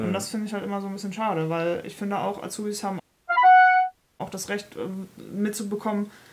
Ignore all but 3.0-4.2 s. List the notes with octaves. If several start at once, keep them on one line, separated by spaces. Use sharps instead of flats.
F5
B5
F#5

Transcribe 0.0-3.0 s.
Und Mhm. das finde ich halt immer so ein bisschen schade, weil ich finde auch, Azubis haben